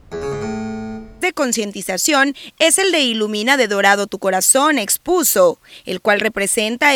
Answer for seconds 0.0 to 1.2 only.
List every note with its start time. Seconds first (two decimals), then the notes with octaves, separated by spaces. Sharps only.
0.12 E2
0.22 C#3
0.32 G#2
0.42 A2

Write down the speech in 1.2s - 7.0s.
de concientización es el de Ilumina de Dorado tu Corazón, expuso, el cual representa